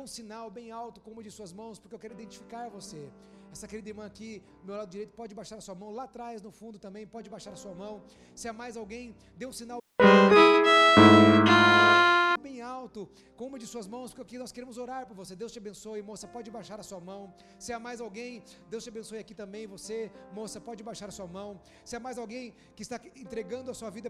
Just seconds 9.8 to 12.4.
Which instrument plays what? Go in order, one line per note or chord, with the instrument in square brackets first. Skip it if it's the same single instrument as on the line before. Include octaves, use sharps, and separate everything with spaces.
[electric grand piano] G3 B4 [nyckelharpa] G#3 C5
[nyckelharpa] E4 D#6 [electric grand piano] G#4
[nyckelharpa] E5
[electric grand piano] G#2 A3 E4
[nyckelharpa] F4